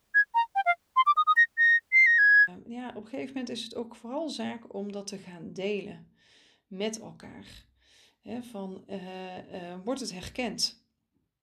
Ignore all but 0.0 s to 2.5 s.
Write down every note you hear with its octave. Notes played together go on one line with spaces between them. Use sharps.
G#6
A#5
G5
F5
C6
D6
D#6
D#6
A#6
A#6
C7
A#6
G#6